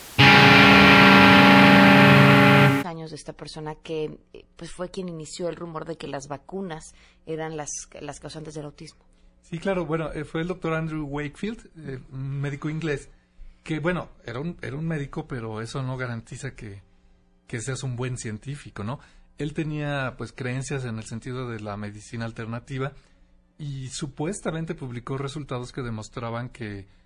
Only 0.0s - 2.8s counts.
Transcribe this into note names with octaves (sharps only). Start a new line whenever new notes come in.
C#3 G3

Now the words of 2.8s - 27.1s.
años de esta persona que eh, pues fue quien inició el rumor de que las vacunas eran las, las causantes del autismo. Sí, claro, bueno, eh, fue el doctor Andrew Wakefield, un médico inglés, que bueno, era un, era un médico, pero eso no garantiza que, que seas un buen científico, ¿no? Él tenía pues creencias en el sentido de la medicina alternativa y supuestamente publicó resultados que demostraban que